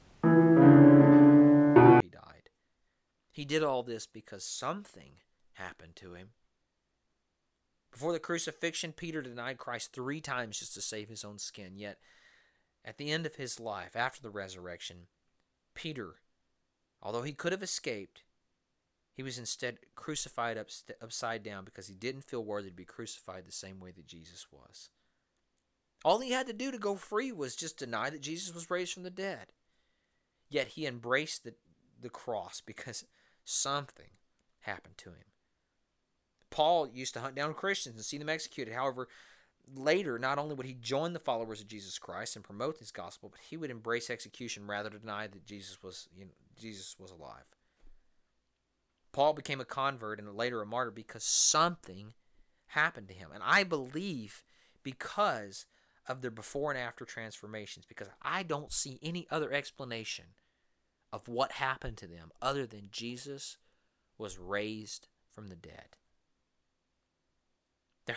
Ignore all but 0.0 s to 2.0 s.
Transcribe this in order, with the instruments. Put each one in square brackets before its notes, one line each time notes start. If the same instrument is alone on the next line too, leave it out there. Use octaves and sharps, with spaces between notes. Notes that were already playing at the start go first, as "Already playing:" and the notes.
[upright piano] E3
C#3
D3
D3
B2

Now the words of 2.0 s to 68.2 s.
he died. He did all this because something happened to him. Before the crucifixion, Peter denied Christ three times just to save his own skin. Yet, at the end of his life, after the resurrection, Peter, although he could have escaped, he was instead crucified up, upside down because he didn't feel worthy to be crucified the same way that Jesus was. All he had to do to go free was just deny that Jesus was raised from the dead. Yet he embraced the, the cross because something happened to him. Paul used to hunt down Christians and see them executed. However, later, not only would he join the followers of Jesus Christ and promote his gospel, but he would embrace execution rather than deny that Jesus was, you know, Jesus was alive. Paul became a convert and later a martyr because something happened to him. And I believe because of their before and after transformations, because I don't see any other explanation of what happened to them other than Jesus was raised from the dead. There